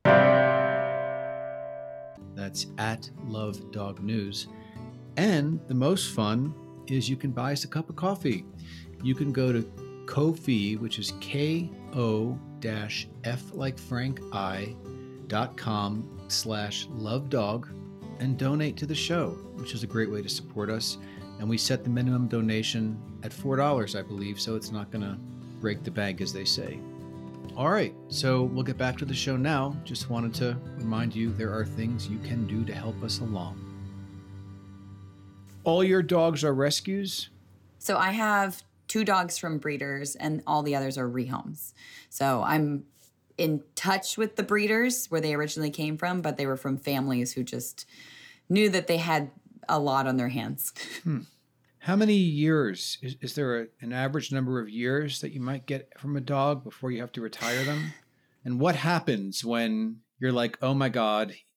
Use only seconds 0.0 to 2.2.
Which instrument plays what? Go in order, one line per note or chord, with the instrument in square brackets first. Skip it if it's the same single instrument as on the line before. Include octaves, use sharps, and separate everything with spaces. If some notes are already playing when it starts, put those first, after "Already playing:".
[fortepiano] C3 G3 C4 [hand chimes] D5 E5 F5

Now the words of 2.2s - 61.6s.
That's at Love Dog News. And the most fun is you can buy us a cup of coffee. You can go to Ko-fi, which is K O F like Frank I dot com slash love dog and donate to the show, which is a great way to support us. And we set the minimum donation at $4, I believe, so it's not going to break the bank, as they say. All right, so we'll get back to the show now. Just wanted to remind you there are things you can do to help us along. All your dogs are rescues? So I have two dogs from breeders, and all the others are rehomes. So I'm in touch with the breeders where they originally came from, but they were from families who just knew that they had a lot on their hands. Hmm. How many years? Is, is there a, an average number of years that you might get from a dog before you have to retire them? And what happens when you're like, oh my God,